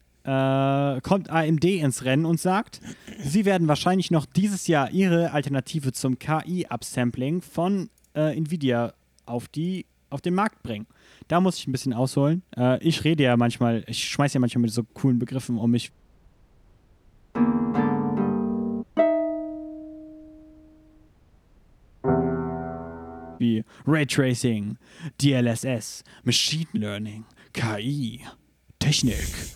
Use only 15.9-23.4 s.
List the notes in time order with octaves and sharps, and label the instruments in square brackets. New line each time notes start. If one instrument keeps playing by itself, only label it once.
[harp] E2 D3 A#3 B3
G#2 D3 A#3 B3 A4
G2 D#5
[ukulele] D#4 E5
[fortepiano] E2 C3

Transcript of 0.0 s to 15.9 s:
äh, kommt AMD ins Rennen und sagt, sie werden wahrscheinlich noch dieses Jahr ihre Alternative zum KI-Upsampling von äh, Nvidia auf, die, auf den Markt bringen. Da muss ich ein bisschen ausholen. Äh, ich rede ja manchmal, ich schmeiße ja manchmal mit so coolen Begriffen um mich